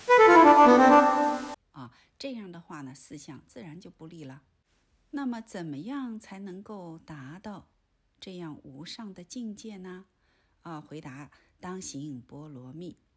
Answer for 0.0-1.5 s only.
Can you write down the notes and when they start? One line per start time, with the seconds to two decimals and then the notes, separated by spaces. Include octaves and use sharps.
0.09 B4
0.19 A4
0.28 F4
0.35 E4
0.44 D4
0.55 D4
0.66 B3
0.78 C4
0.89 D4